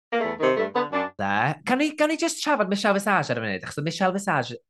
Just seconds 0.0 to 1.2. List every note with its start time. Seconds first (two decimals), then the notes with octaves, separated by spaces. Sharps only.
0.13 A#3
0.21 E2 A3
0.39 C3 D#3
0.56 G2 A3
0.74 D3 B3
0.92 F#2 D4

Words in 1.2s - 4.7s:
de, can ni, can ni just trafod Michelle Visage ar y munud, achos Michelle Visage